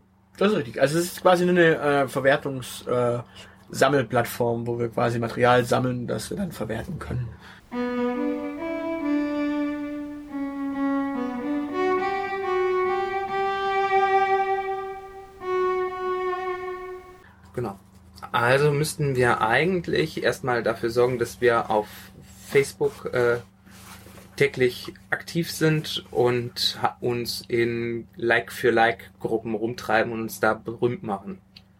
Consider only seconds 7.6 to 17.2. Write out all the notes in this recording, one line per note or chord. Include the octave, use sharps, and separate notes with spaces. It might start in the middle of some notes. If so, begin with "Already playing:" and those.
B3
D4
E4
D4
C#4
C#4
B3
D4
F#4
G4
F#4
G4
G4
F#4
F#4